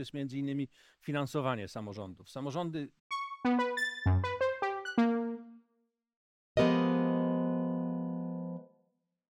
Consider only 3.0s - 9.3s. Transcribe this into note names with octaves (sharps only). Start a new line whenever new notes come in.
C#6
B3
B4
A6
F#2
B4
C5
G4
F#6
A#3
F3 G#3 B3 G4 A#4 D#5